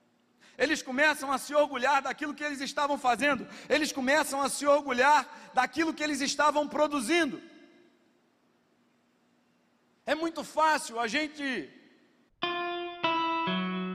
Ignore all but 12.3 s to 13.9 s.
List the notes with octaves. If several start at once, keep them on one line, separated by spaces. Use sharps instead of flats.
F4
E4
F#3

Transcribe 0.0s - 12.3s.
Eles começam a se orgulhar daquilo que eles estavam fazendo, eles começam a se orgulhar daquilo que eles estavam produzindo. É muito fácil a gente